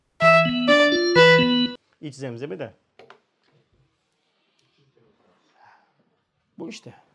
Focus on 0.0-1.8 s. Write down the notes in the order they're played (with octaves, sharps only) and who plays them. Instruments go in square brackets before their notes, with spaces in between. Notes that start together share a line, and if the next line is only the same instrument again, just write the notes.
[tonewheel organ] E3 [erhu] E5
[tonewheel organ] B3
[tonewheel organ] D4 [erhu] D5
[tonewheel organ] F4
[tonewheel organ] E3 [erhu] B4
[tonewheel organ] B3